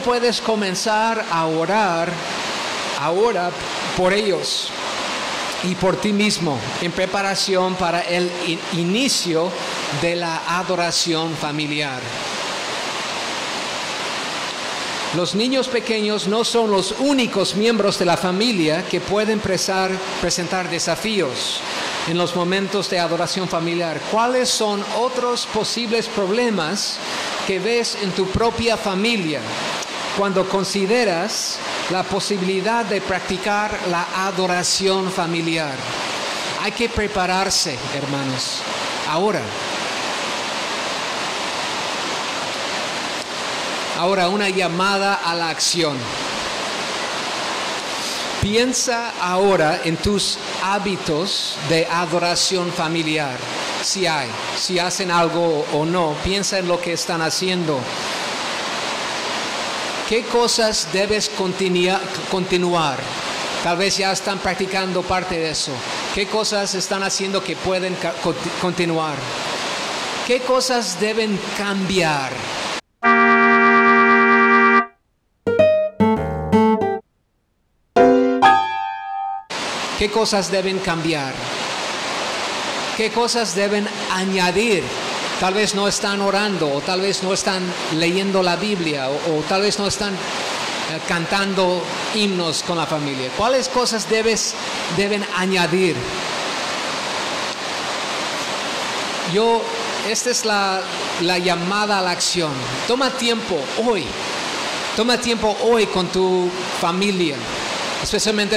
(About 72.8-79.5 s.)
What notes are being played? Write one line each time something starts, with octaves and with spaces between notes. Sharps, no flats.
A#3 G4
A#4
D#5
A3
D#2
A3
G4
C4 G4 B4 F5
G5 A5 D#6 G#6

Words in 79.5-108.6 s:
¿Qué cosas deben cambiar? ¿Qué cosas deben añadir? Tal vez no están orando, o tal vez no están leyendo la Biblia, o, tal vez no están eh, cantando himnos con la familia. ¿Cuáles cosas debes, deben añadir? Yo, esta es la llamada a la acción. Toma tiempo hoy, toma tiempo hoy con tu familia, especialmente